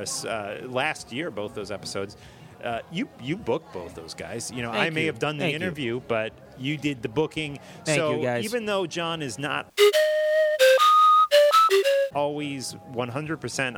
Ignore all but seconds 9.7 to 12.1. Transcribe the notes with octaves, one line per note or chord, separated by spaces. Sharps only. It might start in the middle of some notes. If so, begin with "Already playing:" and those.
G#4
D#5
C5
D#6
D5
E6
G4
C#5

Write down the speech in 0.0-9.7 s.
us uh, last year, both those episodes. Uh, you you booked both those guys. You know, I may you. have done the Thank you. interview, but you did the booking. Thank so you, even though John is not